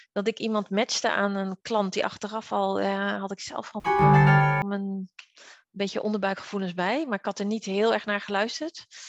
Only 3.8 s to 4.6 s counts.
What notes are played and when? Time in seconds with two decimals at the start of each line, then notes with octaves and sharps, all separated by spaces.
3.84 F#4 G4 G#5 B5 C#6
3.99 C2 D3 G3
4.13 F#5 A5 B5 G6 A6 C7
4.26 C#5 G5 F6 A6
4.40 C#7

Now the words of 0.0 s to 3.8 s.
dat ik iemand matchte aan een klant die achteraf al, ja, had ik zelf al